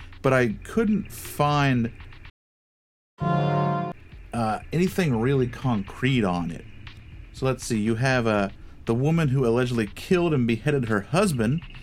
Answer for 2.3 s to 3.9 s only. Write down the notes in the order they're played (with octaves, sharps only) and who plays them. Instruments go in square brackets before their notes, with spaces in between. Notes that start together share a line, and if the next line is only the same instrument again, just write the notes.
[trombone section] G#2 F#3 [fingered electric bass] D3 F3 G#3 [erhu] F4